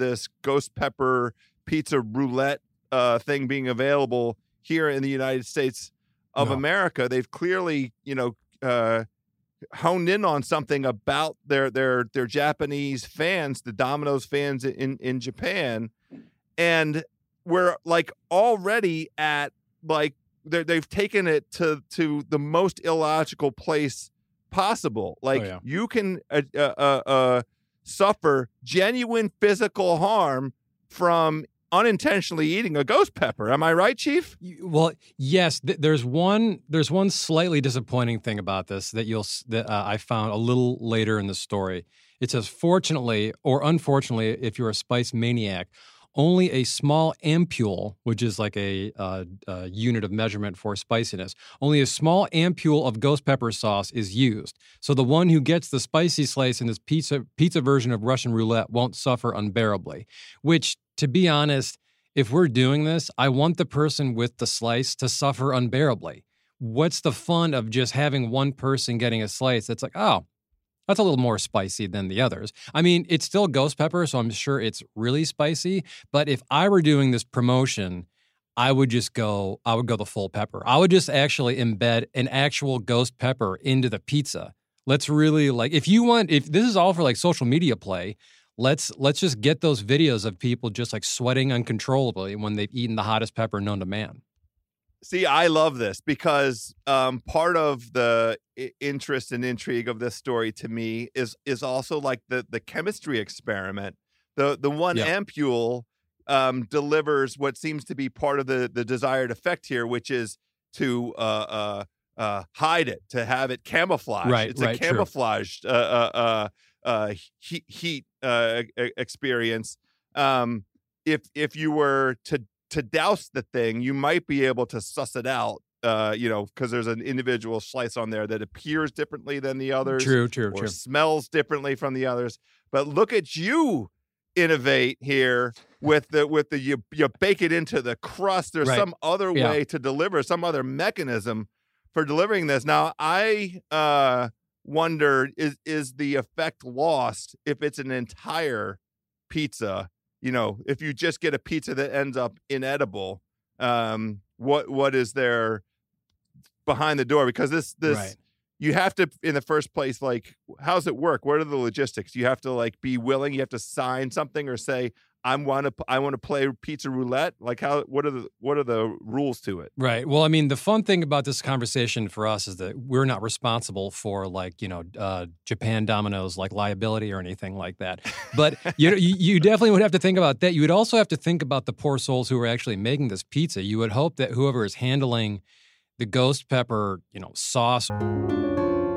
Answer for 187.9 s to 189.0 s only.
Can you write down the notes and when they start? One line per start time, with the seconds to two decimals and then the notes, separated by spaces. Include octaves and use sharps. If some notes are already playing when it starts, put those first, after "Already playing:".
Already playing: G#2
188.00 G#3 F4
188.16 C#4
188.23 F#4
188.28 D4 F4
188.44 C#5
188.57 F3 C#5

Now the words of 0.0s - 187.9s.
this ghost pepper pizza roulette uh, thing being available here in the united states of No. america they've clearly you know uh, honed in on something about their their their Japanese fans, the Domino's fans in in Japan, and we're like already at like they're, they've taken it to to the most illogical place possible. Like yeah. you can uh, uh, uh, uh, suffer genuine physical harm from unintentionally eating a ghost pepper. Am I right, Chief? Well, yes. Th- there's one. There's one slightly disappointing thing about this that you'll that uh, I found a little later in the story. It says, fortunately or unfortunately, if you're a spice maniac, only a small ampule, which is like a, uh, uh unit of measurement for spiciness, only a small ampule of ghost pepper sauce is used. So the one who gets the spicy slice in this pizza pizza version of Russian roulette won't suffer unbearably. Which, to be honest, if we're doing this, I want the person with the slice to suffer unbearably. What's the fun of just having one person getting a slice that's like, oh, that's a little more spicy than the others? I mean, it's still ghost pepper, so I'm sure it's really spicy. But if I were doing this promotion, I would just go, I would go the full pepper. I would just actually embed an actual ghost pepper into the pizza. Let's really like, if you want, if this is all for like social media play, let's let's just get those videos of people just like sweating uncontrollably when they've eaten the hottest pepper known to man. See, I love this because um, part of the interest and intrigue of this story to me is is also like the the chemistry experiment. The the one Yeah. ampule um, delivers what seems to be part of the the desired effect here, which is to uh, uh, uh, hide it, to have it camouflage. Right, it's right, a camouflaged uh, uh, uh, uh, heat, heat experience. Um, if if you were to to douse the thing, you might be able to suss it out. Uh, you know, because there's an individual slice on there that appears differently than the others, True, true, or true. smells differently from the others. But look at you innovate here with the with the you you bake it into the crust. There's Right. some other Yeah. way to deliver, some other mechanism for delivering this. Now I uh wonder is is the effect lost if it's an entire pizza? You know, if you just get a pizza that ends up inedible, um, what what is there behind the door? Because this this Right. you have to in the first place like how's it work what are the logistics you have to like be willing you have to sign something or say i want to i want to play pizza roulette like how what are the what are the rules to it Right. Well, I mean, the fun thing about this conversation for us is that we're not responsible for like you know uh, Japan Domino's like liability or anything like that. But you, you you definitely would have to think about that. You would also have to think about the poor souls who are actually making this pizza. You would hope that whoever is handling the ghost pepper, you know, sauce